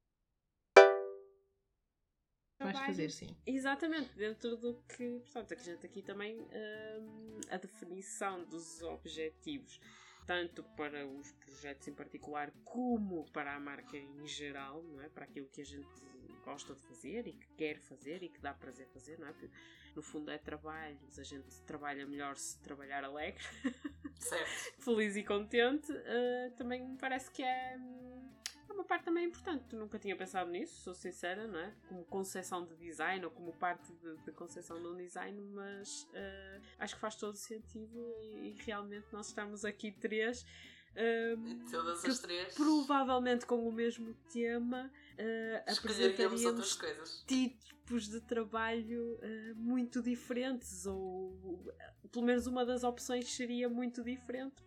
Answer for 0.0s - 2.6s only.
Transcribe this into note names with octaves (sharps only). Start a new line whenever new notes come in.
G4 B4 D5 E5 G5 D6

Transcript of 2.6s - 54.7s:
mais de trabalho- fazer, sim. Exatamente, dentro do que. Portanto, a gente aqui também. hum, a definição dos objetivos, tanto para os projetos em particular, como para a marca em geral, não é? Para aquilo que a gente gosta de fazer e que quer fazer e que dá prazer fazer, não é? Porque, no fundo, é trabalho, mas a gente trabalha melhor se trabalhar alegre, Certo. feliz e contente. uh, também me parece que é. É uma parte também importante. Nunca tinha pensado nisso, sou sincera, não é? Como concepção de design ou como parte de, de concepção de um design, mas uh, acho que faz todo sentido e, e realmente nós estamos aqui três. um, Todas que as três provavelmente com o mesmo tema uh, escolheríamos outras apresentaríamos tipos de trabalho uh, muito diferentes, ou uh, pelo menos uma das opções seria muito diferente,